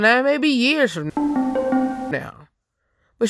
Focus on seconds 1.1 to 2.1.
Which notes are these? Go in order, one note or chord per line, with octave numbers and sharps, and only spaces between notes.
D4
C4
C5
C4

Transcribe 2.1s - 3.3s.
now. But